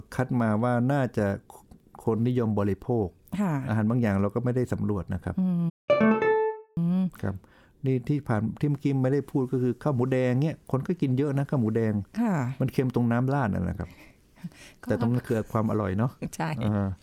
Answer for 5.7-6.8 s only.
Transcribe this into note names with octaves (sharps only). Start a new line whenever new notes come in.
D5
A3
A4
A4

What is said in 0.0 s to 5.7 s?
คัดมาว่าน่าจะคนนิยมบริโภคค่ะอาหารบางอย่างเราก็ไม่ได้สำรวจนะครับอื